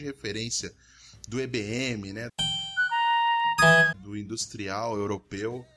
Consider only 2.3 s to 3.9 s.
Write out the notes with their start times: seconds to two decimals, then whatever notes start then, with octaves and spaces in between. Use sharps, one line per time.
2.39 G5
2.77 F#6
2.91 A#5
3.58 E3 D#6 G#6